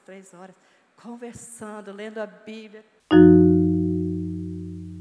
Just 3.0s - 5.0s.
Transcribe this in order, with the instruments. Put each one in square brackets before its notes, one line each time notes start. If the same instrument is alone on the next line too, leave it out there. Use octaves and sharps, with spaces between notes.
[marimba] F#2 F3 D#4 F#4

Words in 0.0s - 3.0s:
três horas conversando, lendo a Bíblia,